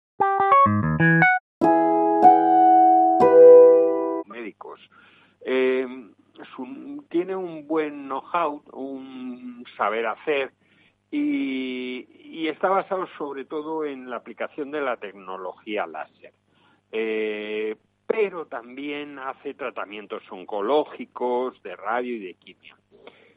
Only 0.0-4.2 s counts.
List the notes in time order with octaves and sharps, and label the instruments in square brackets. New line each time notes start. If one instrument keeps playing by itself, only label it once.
[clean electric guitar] G4
G4
C#5
G#2
D#2
E3
F#5
[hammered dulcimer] E4 G#4
F#5 G5
G4 B4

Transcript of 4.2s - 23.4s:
médicos. tiene un buen know-how, un saber hacer y, está basado sobre todo en la aplicación de la tecnología láser. Eh, pero también hace tratamientos oncológicos, de radio y de quimio.